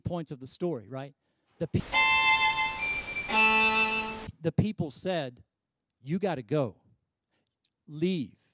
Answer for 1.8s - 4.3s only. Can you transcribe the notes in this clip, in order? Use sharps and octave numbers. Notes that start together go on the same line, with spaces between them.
A5 C6
D7
A3 E6